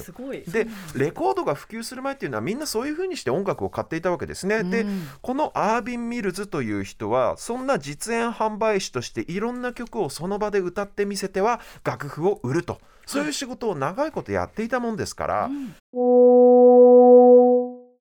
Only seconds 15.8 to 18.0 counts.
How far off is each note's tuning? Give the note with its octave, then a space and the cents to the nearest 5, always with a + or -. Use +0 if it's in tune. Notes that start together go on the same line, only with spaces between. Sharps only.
B3 +0